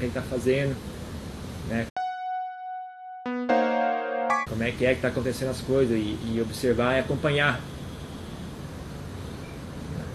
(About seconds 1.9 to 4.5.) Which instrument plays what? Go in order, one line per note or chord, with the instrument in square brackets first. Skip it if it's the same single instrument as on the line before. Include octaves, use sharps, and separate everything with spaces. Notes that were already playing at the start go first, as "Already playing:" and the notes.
[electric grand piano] F#5
B3
A#3 D#4 C5 C#5 F5 F#5
G#5 C#6 D6 G#6 B6